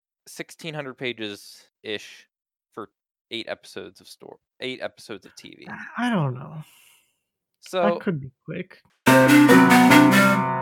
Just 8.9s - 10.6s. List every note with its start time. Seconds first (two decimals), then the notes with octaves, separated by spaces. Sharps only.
9.07 C3 C5
9.28 D4
9.48 F#3 B3 C4
9.70 B3
9.90 C3 D4
10.11 G3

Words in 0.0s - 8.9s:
1600 pages ish for 8 episodes of store 8 episodes of TV. I don't know. So that could be quick.